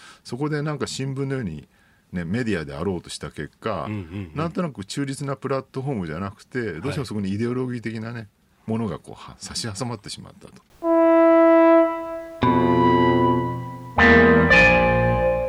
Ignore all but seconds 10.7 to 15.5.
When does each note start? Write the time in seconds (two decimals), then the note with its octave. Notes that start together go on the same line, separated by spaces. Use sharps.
10.84 E4
12.43 F2 B2 B5
13.98 E2 G3 G#3 A#3
14.50 A#1 C5 D5 G#5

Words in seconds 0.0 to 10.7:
そこでなんか新聞のように、ね、メディアであろうとした結果、うんうんうん、なんとなく中立なプラットフォームじゃなくて、どうしてもそこにイデオロギー的なね、ものがこう差し挟まってしまったと。